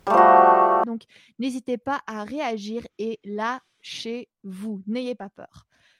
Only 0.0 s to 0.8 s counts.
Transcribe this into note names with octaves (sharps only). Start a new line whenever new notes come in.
F3 G3 A3 F#4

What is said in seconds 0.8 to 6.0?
Donc, n'hésitez pas à réagir et lâchez-vous. N'ayez pas peur.